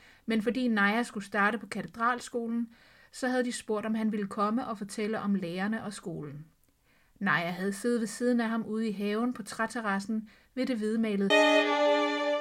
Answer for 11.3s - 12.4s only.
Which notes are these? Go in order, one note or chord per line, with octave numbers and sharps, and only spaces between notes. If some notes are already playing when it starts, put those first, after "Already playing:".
Already playing: D4 G#4 D#5
D5